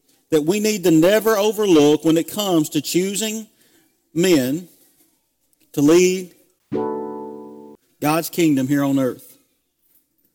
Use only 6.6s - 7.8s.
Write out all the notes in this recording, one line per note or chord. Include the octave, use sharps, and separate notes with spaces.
A3 D4 D#4 F#4 A4 B4